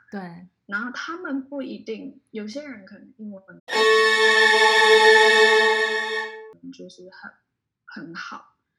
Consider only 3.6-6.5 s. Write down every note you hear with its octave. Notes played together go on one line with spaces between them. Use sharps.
A3 A4 A5 C#6 A6 A#6